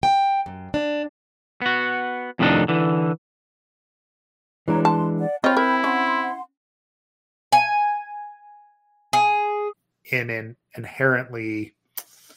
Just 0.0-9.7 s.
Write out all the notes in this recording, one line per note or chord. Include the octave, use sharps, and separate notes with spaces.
G5
F#2
D4
B3 F#4
F2 A2 C3 D#3 D4 D#4
D3 E3
E3 G#3 D4 C#5 A#5
A5 C6
D5 F#5
C4 F4 C#5 D#5 G5 B5 G6
E4 A#4
C#4 F#5 C6
G#5
G#4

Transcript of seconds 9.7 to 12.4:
in an inherently